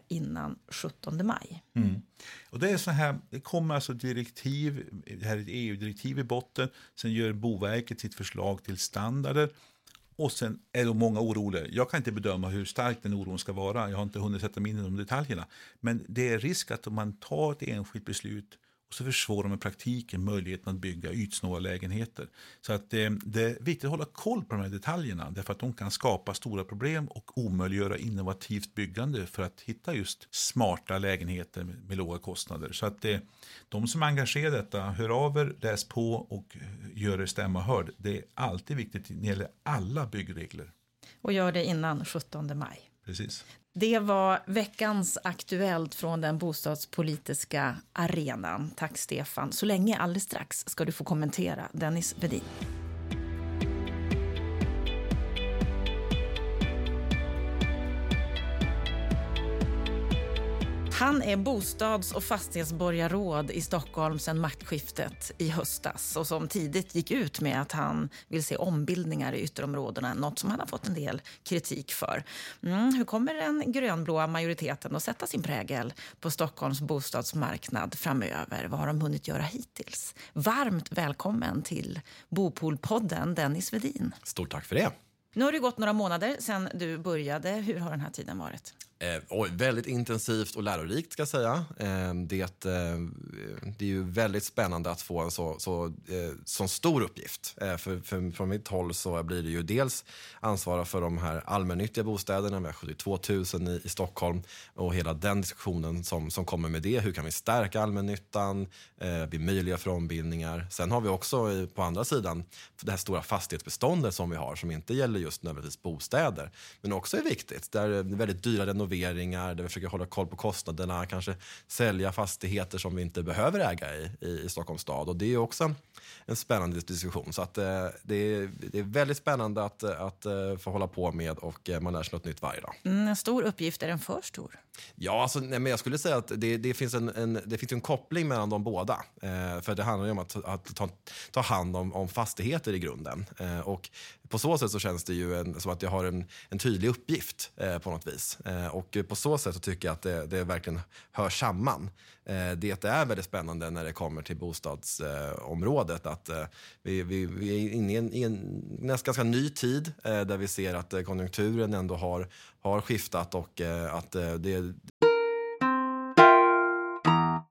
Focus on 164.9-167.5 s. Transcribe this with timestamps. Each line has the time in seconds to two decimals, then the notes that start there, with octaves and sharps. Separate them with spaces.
165.02 A#4
165.61 C4
166.17 F4 A#4 E5 G5
167.05 E2 A#5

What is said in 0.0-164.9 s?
innan 17 maj. Mm. Och det är så här, det kommer alltså direktiv, det här är ett EU-direktiv i botten, sen gör Boverket sitt förslag till standarder och sen är det många oroliga. Jag kan inte bedöma hur stark den oron ska vara, jag har inte hunnit sätta mig in i de detaljerna. Men det är risk att om man tar ett enskilt beslut och så försvårar man i praktiken möjligheten att bygga ytsnåla lägenheter. Så att det, det är viktigt att hålla koll på de här detaljerna därför att de kan skapa stora problem och omöjliggöra innovativt byggande för att hitta just smarta lägenheter med, med låga kostnader. Så att det, de som är engagerade i detta, hör av er, läs på och gör er stämma hörd. Det är alltid viktigt när det gäller alla byggregler. Och gör det innan 17 maj. Precis. Det var veckans Aktuellt från den bostadspolitiska arenan. Tack Stefan. Så länge alldeles strax ska du få kommentera Dennis Vedin. Han är bostads och fastighetsborgarråd i Stockholm sedan maktskiftet i höstas och som tidigt gick ut med att han vill se ombildningar i ytterområdena, något som han har fått en del kritik för. Mm, hur kommer den grönblåa majoriteten att sätta sin prägel på Stockholms bostadsmarknad framöver? Vad har de hunnit göra hittills? Varmt välkommen till Bopolpodden, Dennis Vedin. Stort tack för det. Nu har det gått några månader sedan du började. Hur har den här tiden varit? Eh, oj, väldigt intensivt och lärorikt ska jag säga. Eh, det, eh, det är ju väldigt spännande att få en så, så, eh, så stor uppgift. Eh, för, för, från mitt håll så blir det ju dels ansvara för de här allmännyttiga bostäderna, vi har 72 000 i, i Stockholm och hela den diskussionen som, som kommer med det. Hur kan vi stärka allmännyttan, eh, bli möjliga för ombildningar. Sen har vi också i, på andra sidan det här stora fastighetsbeståndet som vi har som inte gäller just nödvändigtvis bostäder, men också är viktigt. Där det är väldigt dyra renoveringar, där vi försöker hålla koll på kostnaderna, kanske sälja fastigheter som vi inte behöver äga i, i, i Stockholms stad. Och det är också en, en spännande diskussion. Så att, eh, det, är, det är väldigt spännande att, att eh, få hålla på med och eh, man lär sig något nytt varje dag. Mm, en stor uppgift, är den för stor? Ja, alltså, nej, men jag skulle säga att det, det, finns en, en, det finns en koppling mellan de båda. Eh, för det handlar ju om att, att ta, ta hand om, om fastigheter i grunden. Eh, och på så sätt så känns det ju en, som att jag har en, en tydlig uppgift eh, på något vis. Eh, och på så sätt så tycker jag att det, det verkligen hör samman. Eh, det är väldigt spännande när det kommer till bostadsområdet. att eh, vi, vi, vi är inne i en, i en ganska ny tid eh, där vi ser att eh, konjunkturen ändå har, har skiftat och eh, att eh, det,